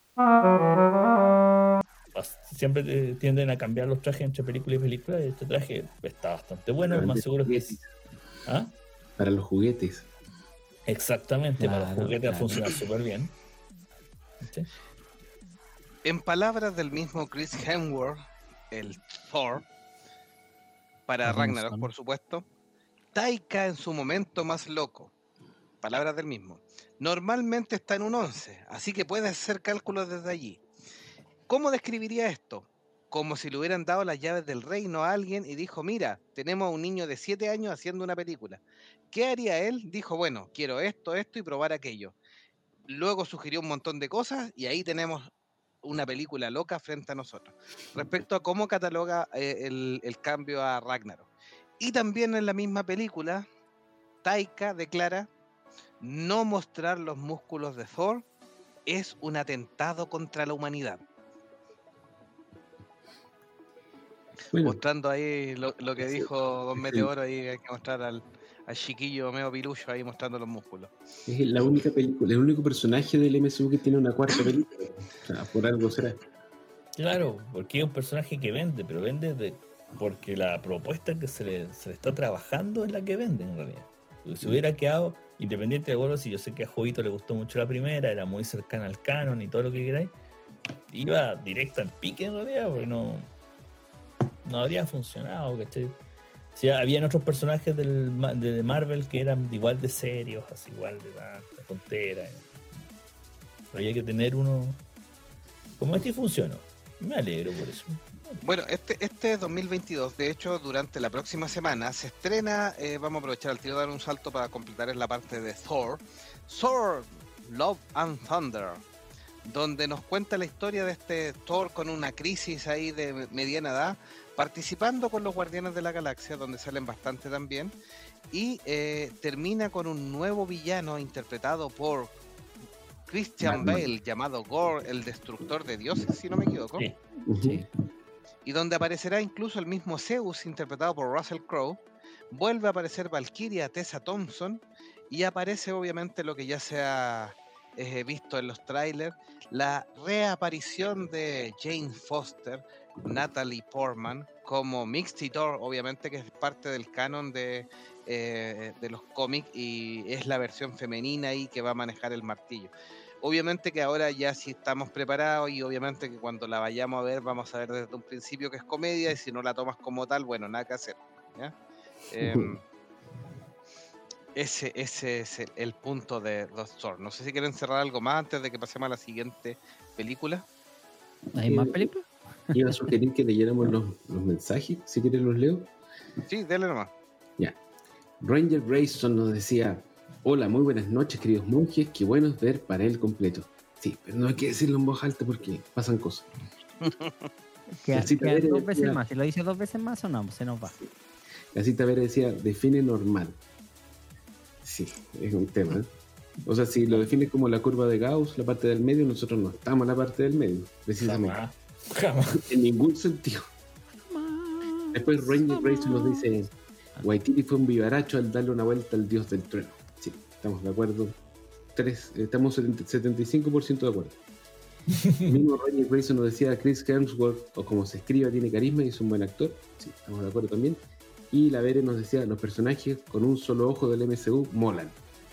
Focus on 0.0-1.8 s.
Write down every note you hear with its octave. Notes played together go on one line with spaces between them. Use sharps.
B3
A#3
F#3
E3
F#3
G3
A#3
G3